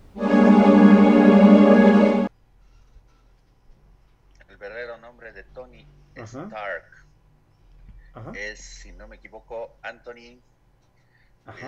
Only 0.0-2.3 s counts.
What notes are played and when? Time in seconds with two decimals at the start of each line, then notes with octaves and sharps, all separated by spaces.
0.14 G3 G#3 A#3 D4 G#4 C#5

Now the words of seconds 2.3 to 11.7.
El verdadero nombre de Tony Ajá. Stark Ajá. es, si no me equivoco, Anthony Ajá.